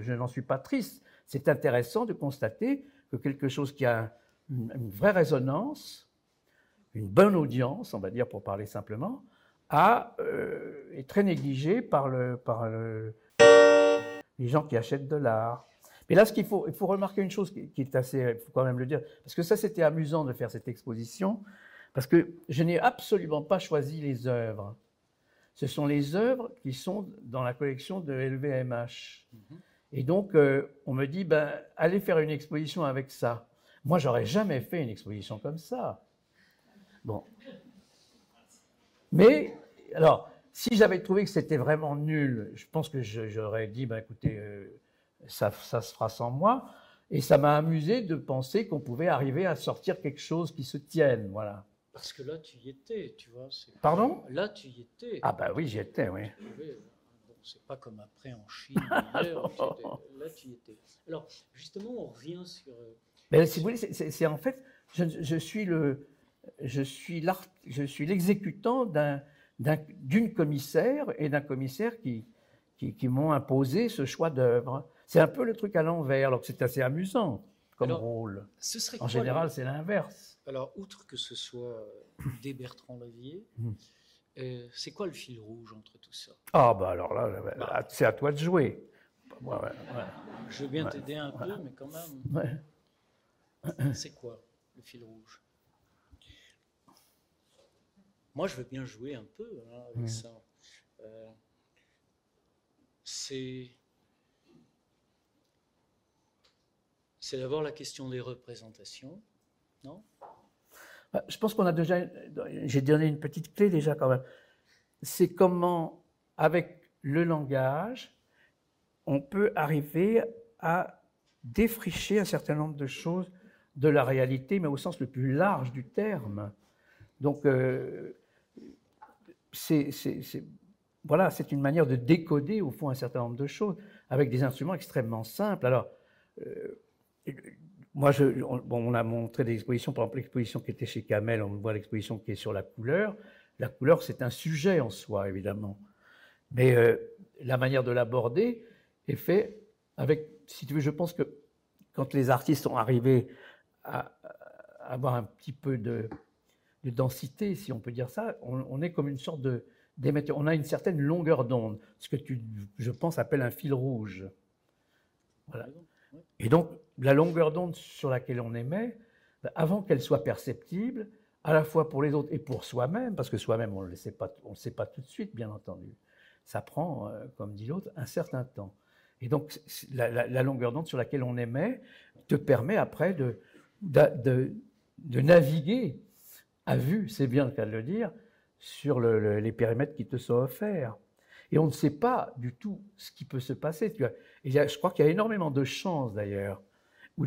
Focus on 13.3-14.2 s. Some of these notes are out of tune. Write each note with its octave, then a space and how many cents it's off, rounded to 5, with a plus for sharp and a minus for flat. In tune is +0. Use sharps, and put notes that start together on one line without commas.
D4 -5 G4 -45 A#4 +0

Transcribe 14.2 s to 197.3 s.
les gens qui achètent de l'art. Mais là, ce qu'il faut, il faut remarquer une chose qui est assez, il faut quand même le dire, parce que ça, c'était amusant de faire cette exposition, parce que je n'ai absolument pas choisi les œuvres. Ce sont les œuvres qui sont dans la collection de LVMH. Et donc, euh, on me dit, ben, allez faire une exposition avec ça. Moi, j'aurais jamais fait une exposition comme ça. Bon. Mais, alors, si j'avais trouvé que c'était vraiment nul, je pense que j'aurais dit, ben, écoutez, euh, ça, ça se fera sans moi. Et ça m'a amusé de penser qu'on pouvait arriver à sortir quelque chose qui se tienne, voilà. Parce que là, tu y étais, tu vois. Pardon? Là, tu y étais. Ah ben oui, j'y étais, oui. Bon, c'est pas comme après en Chine, ailleurs, j'étais- là, tu y étais. Alors, justement, on revient sur. euh, Mais si vous voulez, c'est- en fait, je, je suis le, je suis l'art, je suis l'exécutant d'un, d'un- d'une commissaire et d'un commissaire qui, qui, qui m'ont imposé ce choix d'œuvre. C'est un peu le truc à l'envers, alors que c'est assez amusant comme Alors, rôle. Ce serait En quoi, général, c'est l'inverse. Alors, outre que ce soit euh, des Bertrand Lavier, Hmm. euh, c'est quoi le fil rouge entre tout ça? Ah bah alors là, là, là, c'est à toi de jouer. Ouais, ouais, Je veux bien t'aider un peu, mais quand même, c'est quoi le fil rouge? Moi, je veux bien jouer un peu hein, avec ça. Euh, c'est. C'est d'abord la question des représentations, non? Bah, Je pense qu'on a déjà, j'ai donné une petite clé déjà quand même. C'est comment, avec le langage, on peut arriver à défricher un certain nombre de choses de la réalité, mais au sens le plus large du terme. Donc, euh, c'est- voilà, c'est une manière de décoder au fond un certain nombre de choses avec des instruments extrêmement simples. Alors, euh, moi, je, on, bon, on a montré des expositions, par exemple l'exposition qui était chez Kamel, on voit l'exposition qui est sur la couleur. La couleur, c'est un sujet en soi, évidemment. Mais euh, la manière de l'aborder est fait avec, si tu veux, je pense que quand les artistes sont arrivés à, avoir un petit peu de, de densité, si on peut dire ça, on, est comme une sorte de d'émetteur. On a une certaine longueur d'onde, ce que tu, je pense, appelles un fil rouge. Voilà. Et donc, la longueur d'onde sur laquelle on émet, ben, avant qu'elle soit perceptible, à la fois pour les autres et pour soi-même, parce que soi-même, on ne le sait pas, le sait pas tout de suite, bien entendu. Ça prend, euh, comme dit l'autre, un certain temps. Et donc, la, longueur d'onde sur laquelle on émet te permet après de, de, de naviguer à vue, c'est bien le cas de le dire, sur le- le- les périmètres qui te sont offerts. Et on ne sait pas du tout ce qui peut se passer. Tu vois. Je crois qu'il y a énormément de chance d'ailleurs, ou